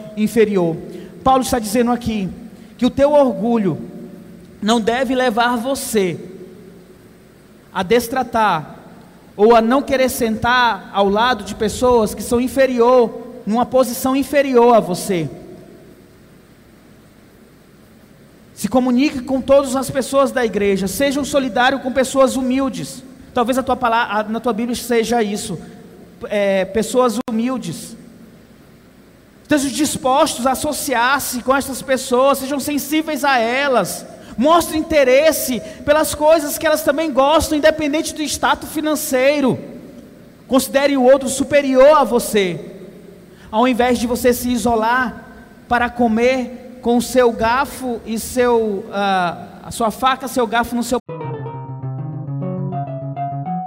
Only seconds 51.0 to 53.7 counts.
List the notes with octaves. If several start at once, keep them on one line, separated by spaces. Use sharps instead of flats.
D#3 B4
C3 A#4
A4
C3
A#4
C3
C3
C3
D#3
C3
C#3
F#3 C#5
C#3
C#3 F5
C#3 E5
C#3
C#3 F5
C#3
F3 F#5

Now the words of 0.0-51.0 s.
inferior. Paulo está dizendo aqui que o teu orgulho não deve levar você a destratar ou a não querer sentar ao lado de pessoas que são inferior, numa posição inferior a você. Se comunique com todas as pessoas da igreja. Seja um solidário com pessoas humildes. Talvez a tua palavra, na tua Bíblia seja isso. É, pessoas humildes. Estejam dispostos a associar-se com essas pessoas. Sejam sensíveis a elas. Mostre interesse pelas coisas que elas também gostam, independente do status financeiro. Considere o outro superior a você. Ao invés de você se isolar para comer com seu garfo e seu, uh, a sua faca, seu garfo no seu